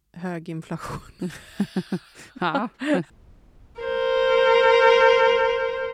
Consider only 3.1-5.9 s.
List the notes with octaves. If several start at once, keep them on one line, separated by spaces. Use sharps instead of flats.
A#4 C5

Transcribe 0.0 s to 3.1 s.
hög inflation ja.